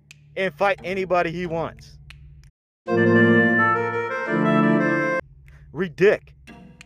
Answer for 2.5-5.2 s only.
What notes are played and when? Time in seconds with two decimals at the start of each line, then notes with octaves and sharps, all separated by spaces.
2.88 A2 F3 A#3 F4 C5
2.96 D5
3.05 C5
3.15 D5
3.58 A4
3.74 A#4
3.92 A#4
4.10 C5
4.27 D3 F3 A3 E4 D5
4.44 E5
4.62 D5
4.80 C5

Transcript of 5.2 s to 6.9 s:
Ridic.